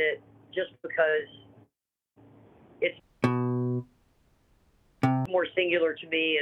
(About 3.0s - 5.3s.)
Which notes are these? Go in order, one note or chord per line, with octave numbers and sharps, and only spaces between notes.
B2
C3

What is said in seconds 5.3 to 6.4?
more singular to me,